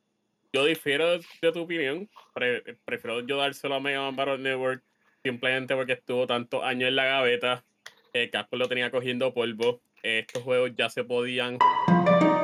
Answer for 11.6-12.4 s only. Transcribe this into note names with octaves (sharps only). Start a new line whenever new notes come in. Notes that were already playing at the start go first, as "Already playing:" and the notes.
B5
F3
D5
D#4